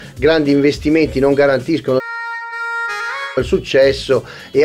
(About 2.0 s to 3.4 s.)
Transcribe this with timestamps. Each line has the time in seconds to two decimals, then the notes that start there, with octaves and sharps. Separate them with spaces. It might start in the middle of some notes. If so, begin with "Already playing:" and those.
Already playing: A#4
2.52 A#4
2.88 G#4
3.01 A#4
3.13 C#5